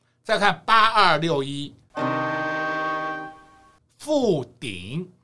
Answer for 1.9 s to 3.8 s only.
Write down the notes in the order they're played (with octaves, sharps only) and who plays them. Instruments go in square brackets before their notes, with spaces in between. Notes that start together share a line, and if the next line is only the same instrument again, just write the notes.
[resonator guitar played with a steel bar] C3 D#3 D4 [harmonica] D#5 G5 C#6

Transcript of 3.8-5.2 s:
富鼎，